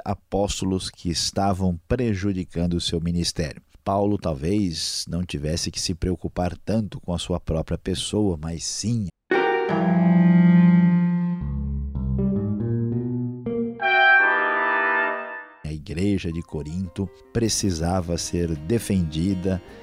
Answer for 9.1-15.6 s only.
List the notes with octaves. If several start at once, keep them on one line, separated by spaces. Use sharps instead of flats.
F#4 G4 A#4
G2 E3 F3
C#2
C2
G3
G#2
A#2
B2
A#3
F#4 E5 G5
A#3 D#4 E4 G4 B4 A5